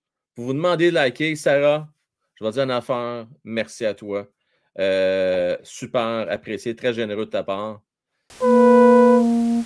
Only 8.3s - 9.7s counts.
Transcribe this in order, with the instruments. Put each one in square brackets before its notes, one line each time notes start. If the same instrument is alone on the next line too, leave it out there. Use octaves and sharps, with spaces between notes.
[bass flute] A#3 [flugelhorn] B4